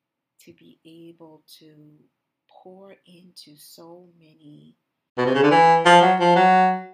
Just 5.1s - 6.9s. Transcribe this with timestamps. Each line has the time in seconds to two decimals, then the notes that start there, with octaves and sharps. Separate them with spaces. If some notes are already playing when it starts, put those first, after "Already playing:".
5.18 B2
5.26 C3
5.35 C#3
5.43 D3
5.51 E3
5.86 F3
6.02 F#3
6.20 F3
6.36 F#3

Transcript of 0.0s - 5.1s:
to be able to pour into so many